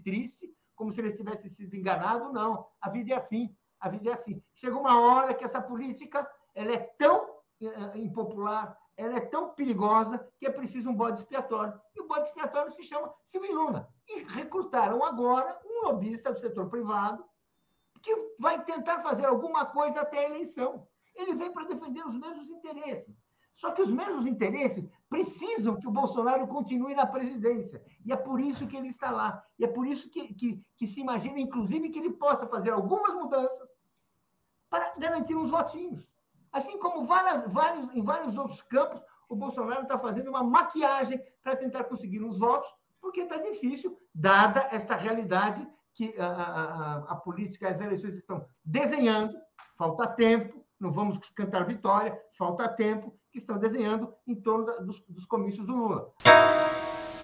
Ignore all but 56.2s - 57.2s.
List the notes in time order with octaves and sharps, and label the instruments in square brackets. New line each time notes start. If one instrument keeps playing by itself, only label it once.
[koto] D#4 E4 F#4 F5